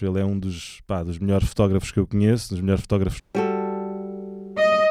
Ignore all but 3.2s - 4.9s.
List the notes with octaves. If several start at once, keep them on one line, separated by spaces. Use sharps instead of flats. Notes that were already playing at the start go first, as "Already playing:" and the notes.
G3 F#4 A4
D#5